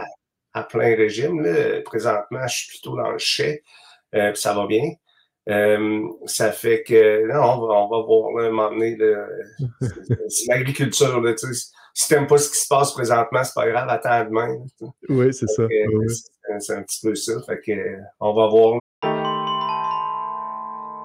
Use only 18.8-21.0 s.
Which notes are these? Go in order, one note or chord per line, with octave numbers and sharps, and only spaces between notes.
D#3 A3 D#4 G4 B5
C6
C6
B5
A5
C6
B5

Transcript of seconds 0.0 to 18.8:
à, plein régime. Là. Présentement, je suis plutôt dans le chai, ça va bien. ça fait que là, on va, on va voir là, un moment donné, c'est l'agriculture. Si t'aimes pas ce qui se passe présentement, c'est pas grave, attends demain. oui, c'est ça. C'est un petit peu ça. Fait que, on va voir.